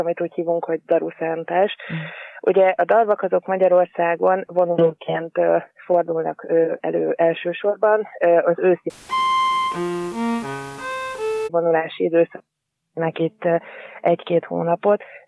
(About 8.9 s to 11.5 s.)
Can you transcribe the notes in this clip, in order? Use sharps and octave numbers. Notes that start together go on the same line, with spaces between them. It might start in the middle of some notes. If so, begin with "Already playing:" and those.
C6
F3
A#3
C#3
C5
A4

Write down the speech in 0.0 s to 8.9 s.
amit úgy hívunk, hogy daruszántás. Igen. Ugye a darvak azok Magyarországon vonulóként fordulnak elő elsősorban. Az őszi